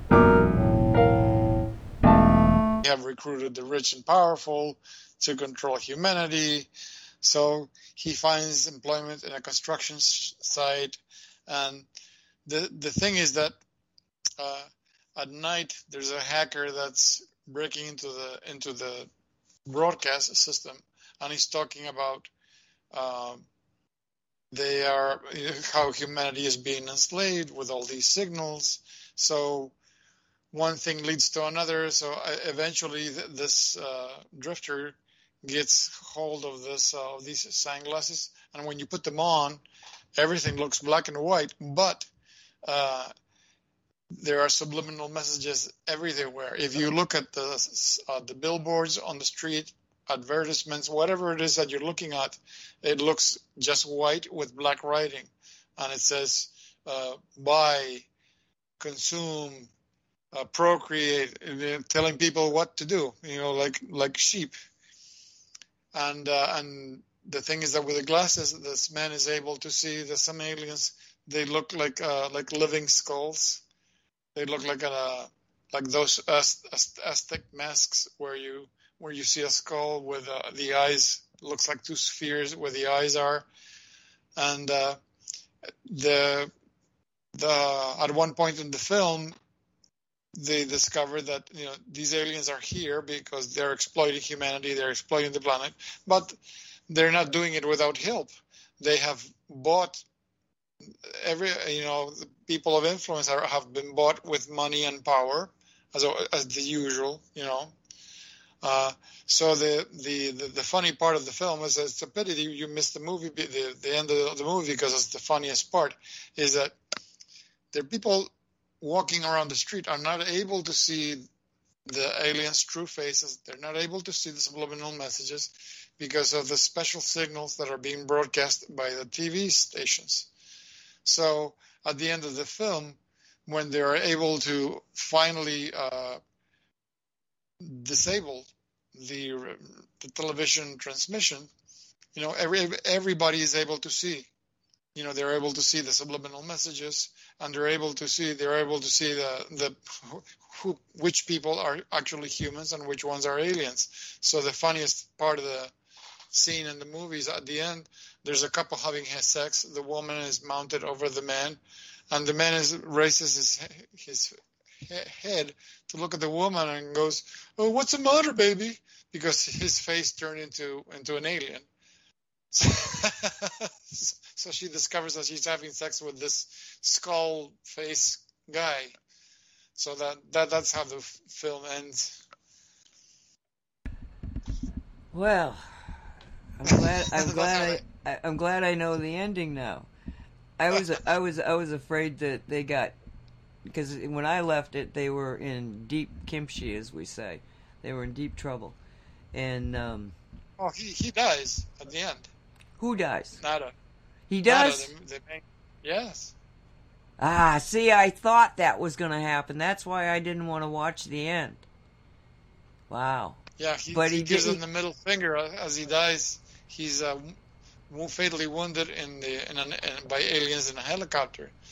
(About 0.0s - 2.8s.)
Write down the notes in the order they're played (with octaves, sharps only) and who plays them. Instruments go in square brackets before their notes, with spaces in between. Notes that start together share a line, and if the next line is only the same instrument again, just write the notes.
[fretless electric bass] E1 B1 [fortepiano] F#2 A#2 D6 [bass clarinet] A#4
[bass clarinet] A2
[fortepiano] A#4 F5
[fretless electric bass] E1 G3 [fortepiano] B1 A5 [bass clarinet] A3